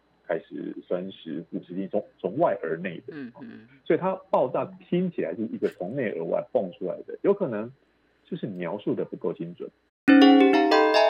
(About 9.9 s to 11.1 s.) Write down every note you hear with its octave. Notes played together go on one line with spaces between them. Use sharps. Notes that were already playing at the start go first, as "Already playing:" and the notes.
C#4 D#4 C5
G#4 F#5 G5
G4
D#4 F5 A#5
A4 D#5 G5 B5 C6 G6
D#5 E5 G#5 A#5